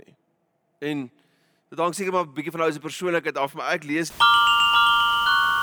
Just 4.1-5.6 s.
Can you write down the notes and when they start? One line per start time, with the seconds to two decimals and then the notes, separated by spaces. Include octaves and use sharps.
4.20 A#5 D6 F6 G7
4.34 F#7
4.47 F7
4.60 F7
4.73 A#5 D6 F6 F#7
4.87 G7
5.00 F#7
5.13 F#7
5.26 C#6 F#6 G7